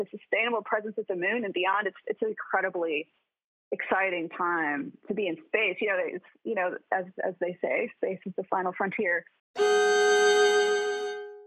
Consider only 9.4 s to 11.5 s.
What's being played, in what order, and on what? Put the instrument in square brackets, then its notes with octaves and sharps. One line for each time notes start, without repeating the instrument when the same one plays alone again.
[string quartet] G#4 F#5 G6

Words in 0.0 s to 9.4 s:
a sustainable presence at the moon and beyond, it's it's an incredibly exciting time to be in space. You know, it's you know, as as they say, space is the final frontier.